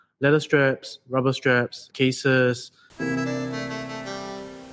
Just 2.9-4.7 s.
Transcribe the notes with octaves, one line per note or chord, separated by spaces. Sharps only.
C3 E3 A#3 E4
E4
D4
A3
A3
A3
G3